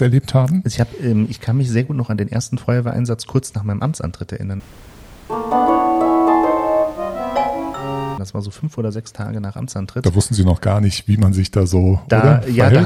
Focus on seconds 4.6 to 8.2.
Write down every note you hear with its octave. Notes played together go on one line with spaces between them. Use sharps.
A3 A#3
B3 D4 F#5
E4 C#5
E5 G#5
G#5 A5 C6 D#6
D#4 C5 C#5
G3 F4 D#5
B3 C4 E5
C#5 F5 G#5
C#4 E4
C#3 G4 A#5 E6